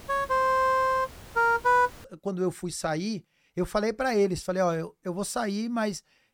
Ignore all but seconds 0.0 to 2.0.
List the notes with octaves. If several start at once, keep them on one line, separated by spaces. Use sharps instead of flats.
C#5
C5
A#4
B4